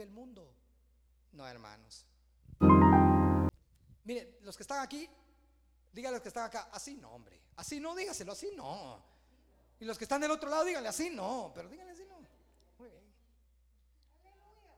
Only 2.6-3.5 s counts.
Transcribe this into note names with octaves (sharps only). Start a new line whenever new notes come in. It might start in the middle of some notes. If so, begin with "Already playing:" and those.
Already playing: F2 D#3 G3 D#6
C6
A#5
G5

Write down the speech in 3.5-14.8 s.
Mire, los que están aquí, díganle los que están acá, así no, hombre. Así no, dígaselo, así no. Y los que están del otro lado, díganle así no, pero díganle así no. Muy bien.